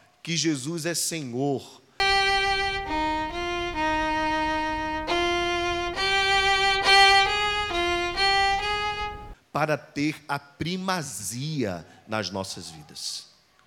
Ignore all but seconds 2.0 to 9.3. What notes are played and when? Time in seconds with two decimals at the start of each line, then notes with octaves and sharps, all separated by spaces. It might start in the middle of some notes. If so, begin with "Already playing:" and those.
Already playing: G4
2.87 D#4
3.32 F4
3.76 D#4
5.08 F4
5.96 G4
6.84 G4
7.28 G#4
7.72 F4
8.16 G4
8.60 G#4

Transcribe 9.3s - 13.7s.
para ter a primazia nas nossas vidas.